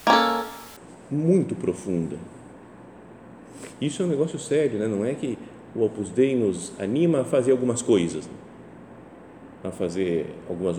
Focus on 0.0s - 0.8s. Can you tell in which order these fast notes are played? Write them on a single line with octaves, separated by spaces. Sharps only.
A#3 C#4 A4